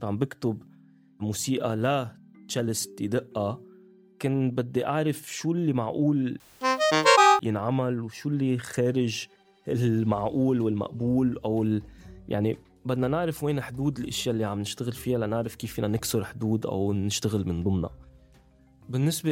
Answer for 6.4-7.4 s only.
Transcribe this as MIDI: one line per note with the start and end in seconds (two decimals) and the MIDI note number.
6.63 6.73 60
6.79 6.91 75
6.91 7.00 51
7.05 7.15 70
7.05 7.15 72
7.05 7.15 73
7.17 7.34 67
7.17 7.34 80
7.17 7.34 87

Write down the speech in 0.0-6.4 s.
عم بكتب موسيقى لا تشيلست يدقها كان بدي أعرف شو اللي معقول